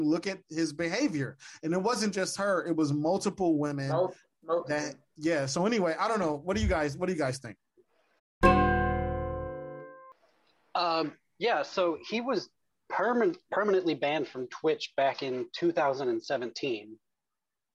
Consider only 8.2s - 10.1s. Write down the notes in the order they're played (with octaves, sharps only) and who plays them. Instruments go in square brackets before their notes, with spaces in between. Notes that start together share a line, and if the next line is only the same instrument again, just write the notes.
[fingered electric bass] D#1 G3 [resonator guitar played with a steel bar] D3 B3 [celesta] F4 E7 [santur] C5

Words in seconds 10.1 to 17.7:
Um yeah, so he was permanent permanently banned from Twitch back in 2017